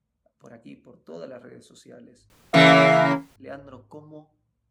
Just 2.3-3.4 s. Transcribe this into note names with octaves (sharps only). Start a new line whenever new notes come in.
C#3 E3 A#3 E5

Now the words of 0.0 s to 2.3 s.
por aquí, por todas las redes sociales.